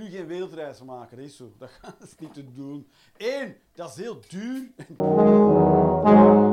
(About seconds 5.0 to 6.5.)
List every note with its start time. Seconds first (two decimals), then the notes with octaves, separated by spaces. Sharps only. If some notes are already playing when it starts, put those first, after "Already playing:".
Already playing: F#2 D#3 F#3
5.13 G#3
5.43 E2 D#3 F#3
6.05 G#2 F#3 G#3